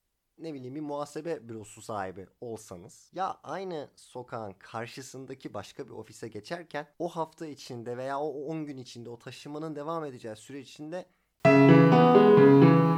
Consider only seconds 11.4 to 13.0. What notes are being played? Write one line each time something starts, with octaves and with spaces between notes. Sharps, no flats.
C#3 E5
E3
B3
G#3
C#3
E3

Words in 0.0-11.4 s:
ne bileyim bir muhasebe bürosu sahibi olsanız ya aynı sokağın karşısındaki başka bir ofise geçerken o hafta içinde veya o 10 gün içinde o taşımanın devam edeceği süre içinde